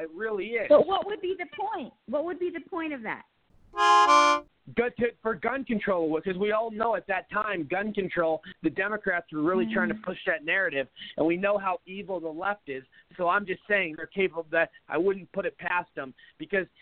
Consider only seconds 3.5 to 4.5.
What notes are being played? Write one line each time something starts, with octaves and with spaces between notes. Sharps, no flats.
F4 G#4
D4 F4